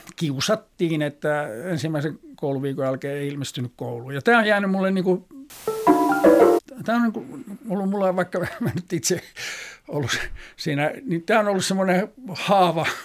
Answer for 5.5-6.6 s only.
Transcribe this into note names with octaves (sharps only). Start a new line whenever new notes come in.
A4
D4 D#4 F#4 F5 B5
G5 F6
D#4 E4 B4 C#5 D5 E5
F4 G4 A4 A#4 F5